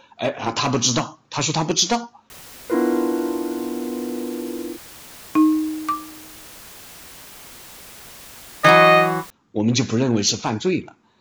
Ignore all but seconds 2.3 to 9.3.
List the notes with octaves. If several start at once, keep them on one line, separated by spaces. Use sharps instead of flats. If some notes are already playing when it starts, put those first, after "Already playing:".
B3 D4 E4 F4 A#4 B4
D#4
D6
E3 F#3 F#4 D#5